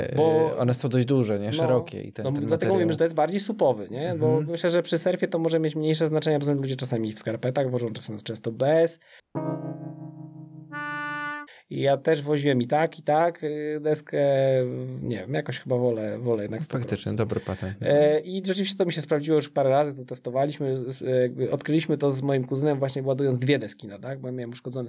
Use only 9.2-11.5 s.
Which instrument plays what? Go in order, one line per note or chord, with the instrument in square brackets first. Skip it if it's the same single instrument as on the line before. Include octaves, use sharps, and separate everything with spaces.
[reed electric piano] C#3 E3 D#4
[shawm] D4